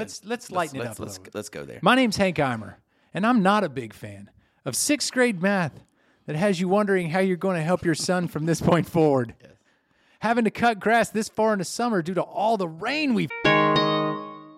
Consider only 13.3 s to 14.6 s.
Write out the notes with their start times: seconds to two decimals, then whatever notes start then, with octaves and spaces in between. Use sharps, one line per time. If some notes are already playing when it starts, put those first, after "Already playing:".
Already playing: A#4
13.45 D#3 G#3 C#5
13.76 D#5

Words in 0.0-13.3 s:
let's let's lighten let's, it up. Let's, little. let's go there. My name's Hank Eimer, and I'm not a big fan of sixth grade math that has you wondering how you're going to help your son from this point forward. Having to cut grass this far in the summer due to all the rain we've